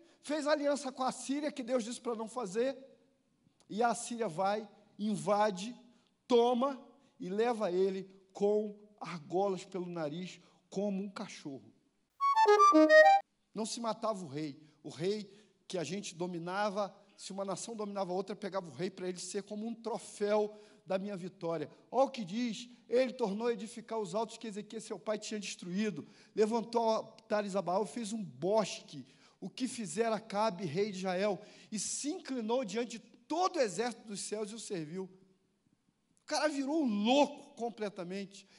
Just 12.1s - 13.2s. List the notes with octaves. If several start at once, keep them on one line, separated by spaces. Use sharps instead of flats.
C#6
A5
G#4
D6
D#4
D#5
G5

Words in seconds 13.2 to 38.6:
Não se matava o rei. O rei que a gente dominava, se uma nação dominava a outra, pegava o rei para ele ser como um troféu da minha vitória. Olha o que diz: ele tornou a edificar os altos que Ezequiel, seu pai, tinha destruído, levantou altares a Baal, fez um bosque, o que fizera Cabe, rei de Israel, e se inclinou diante de todo o exército dos céus e o serviu. O cara virou louco completamente.